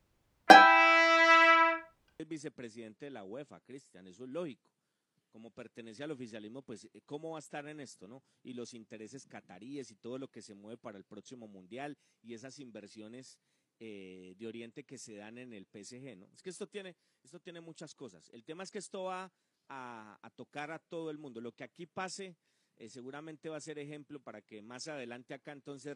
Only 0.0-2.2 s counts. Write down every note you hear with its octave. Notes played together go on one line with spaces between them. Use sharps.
E4 G5 G#5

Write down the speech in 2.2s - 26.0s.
el vicepresidente de la UEFA, Cristian? Eso es lógico. Como pertenece al oficialismo, pues, eh, ¿cómo va a estar en esto, no? Y los intereses cataríes y todo lo que se mueve para el próximo Mundial y esas inversiones eh, de Oriente que se dan en el PSG, ¿no? Es que esto tiene, esto tiene muchas cosas. El tema es que esto va a, tocar a todo el mundo. Lo que aquí pase eh, seguramente va a ser ejemplo para que más adelante acá entonces